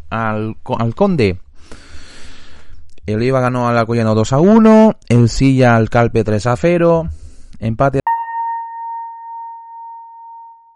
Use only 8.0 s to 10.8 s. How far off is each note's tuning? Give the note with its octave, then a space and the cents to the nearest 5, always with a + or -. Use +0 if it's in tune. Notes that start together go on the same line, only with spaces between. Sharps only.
A#5 -20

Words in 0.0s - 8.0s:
al, al Conde. El Iba ganó al Alcoyano 2 a 1, el Silla al Calpe 3 a 0, empate